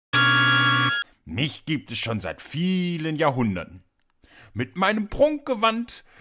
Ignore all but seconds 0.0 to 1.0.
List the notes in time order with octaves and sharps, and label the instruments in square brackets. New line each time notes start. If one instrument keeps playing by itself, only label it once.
[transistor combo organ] B2 C#4 D4 [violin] F6 G#6